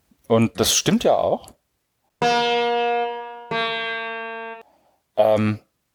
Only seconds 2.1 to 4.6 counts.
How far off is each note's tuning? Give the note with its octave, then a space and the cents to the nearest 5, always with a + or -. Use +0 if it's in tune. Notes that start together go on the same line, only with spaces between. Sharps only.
A#3 +35
A#3 -45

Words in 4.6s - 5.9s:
Ähm,